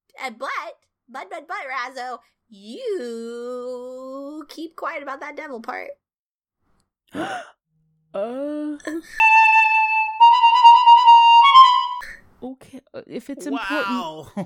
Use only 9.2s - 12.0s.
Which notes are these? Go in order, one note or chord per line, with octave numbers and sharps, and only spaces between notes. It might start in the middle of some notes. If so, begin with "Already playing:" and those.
Already playing: A5
A#5
B5
A#5
B5
A#5
B5
A#5
B5
A#5
C#6
C6
B5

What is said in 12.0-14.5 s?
okay uh, if it's important wow.